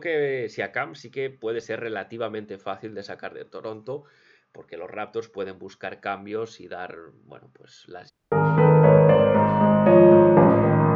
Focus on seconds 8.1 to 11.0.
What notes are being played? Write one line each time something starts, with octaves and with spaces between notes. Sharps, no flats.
G#1 G#4 A#4
D#3 A4 B4
G#2 B4 C#5
G#1 C5 D5
G#2
G#3
F3 C#5 D#5
G#2
A1
D#3